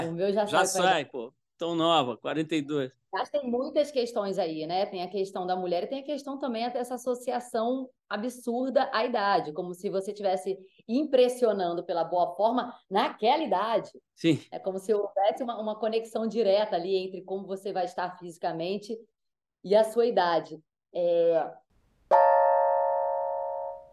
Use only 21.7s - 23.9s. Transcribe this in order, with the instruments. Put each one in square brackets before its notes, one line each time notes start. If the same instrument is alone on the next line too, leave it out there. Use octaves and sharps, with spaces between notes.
[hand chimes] C#5 D#5 F5 A5 A#5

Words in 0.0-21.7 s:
É, o meu já, já sai, sai pô. Tão nova, 42. Acho que tem muitas questões aí, né? Tem a questão da mulher e tem a questão também dessa associação absurda à idade, como se você estivesse impressionando pela boa forma naquela idade. Sim. É como se houvesse uma, uma conexão direta ali entre como você vai estar fisicamente e a sua idade. É,